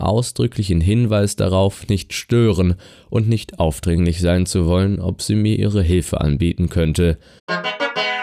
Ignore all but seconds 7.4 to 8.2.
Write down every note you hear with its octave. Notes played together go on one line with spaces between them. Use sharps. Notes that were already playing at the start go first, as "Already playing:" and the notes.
F3 G#3
G#3 B3
A#3 C#4
G#3 B3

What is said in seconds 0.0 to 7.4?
ausdrücklichen Hinweis darauf, nicht stören und nicht aufdringlich sein zu wollen, ob sie mir ihre Hilfe anbieten könnte,